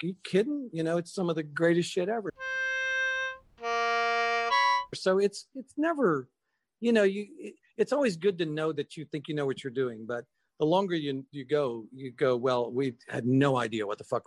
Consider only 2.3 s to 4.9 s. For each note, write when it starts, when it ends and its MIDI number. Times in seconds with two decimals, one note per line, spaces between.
2.38 3.33 72
3.60 4.47 58
4.50 4.78 73
4.50 4.78 83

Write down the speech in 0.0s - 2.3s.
Are you kidding? You know, it's some of the greatest shit ever.